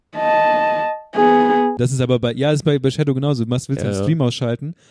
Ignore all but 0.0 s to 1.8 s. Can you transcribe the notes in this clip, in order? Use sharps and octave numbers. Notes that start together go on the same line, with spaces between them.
D#5 A5
B3 G#4